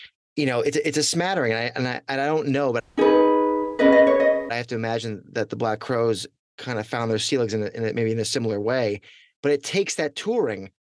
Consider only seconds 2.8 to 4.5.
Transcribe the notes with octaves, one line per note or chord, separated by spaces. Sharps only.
D#4 G#4 B4
C#4 G#4 B4 D#5
D#5
C#5
D#5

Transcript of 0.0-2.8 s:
you know, it's it's a smattering, and I and I, and I don't know, but